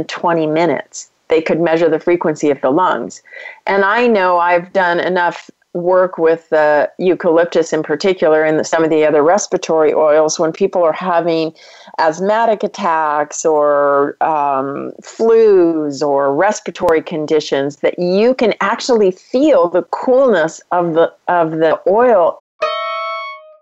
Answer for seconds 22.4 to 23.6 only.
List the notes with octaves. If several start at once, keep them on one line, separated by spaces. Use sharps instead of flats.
D#5 E5 C#6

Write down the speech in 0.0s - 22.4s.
20 minutes. They could measure the frequency of the lungs. And I know I've done enough work with the eucalyptus in particular and some of the other respiratory oils when people are having asthmatic attacks or um, flus or respiratory conditions that you can actually feel the coolness of the of the oil